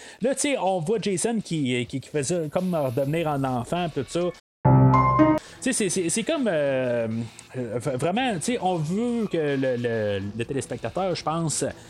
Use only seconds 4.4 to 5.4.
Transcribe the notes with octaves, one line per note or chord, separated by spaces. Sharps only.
C2
C6
D#4